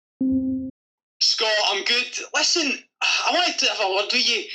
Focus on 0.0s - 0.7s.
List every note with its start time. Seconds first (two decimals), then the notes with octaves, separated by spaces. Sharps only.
0.21 C4